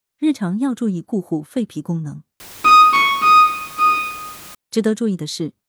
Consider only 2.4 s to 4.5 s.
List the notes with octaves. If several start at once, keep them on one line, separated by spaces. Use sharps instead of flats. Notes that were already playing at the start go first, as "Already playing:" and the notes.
D#6
C#6
D#6
D#6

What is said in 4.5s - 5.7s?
值得注意的是，